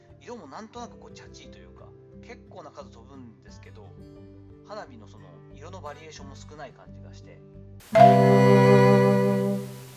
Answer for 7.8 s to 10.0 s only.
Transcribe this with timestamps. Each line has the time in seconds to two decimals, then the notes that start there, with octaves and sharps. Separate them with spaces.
7.95 C3 G3 B4 E5 F5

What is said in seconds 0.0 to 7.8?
色もなんとなくこうチャチーというか結構な数飛ぶんですけど花火のその色のバリエーションも少ない感じがして